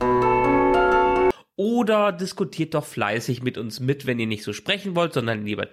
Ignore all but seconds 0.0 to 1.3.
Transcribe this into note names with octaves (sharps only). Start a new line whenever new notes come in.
B2
A4
C#4
F5
A4
F#4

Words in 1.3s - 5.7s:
oder diskutiert doch fleißig mit uns mit, wenn ihr nicht so sprechen wollt, sondern lieber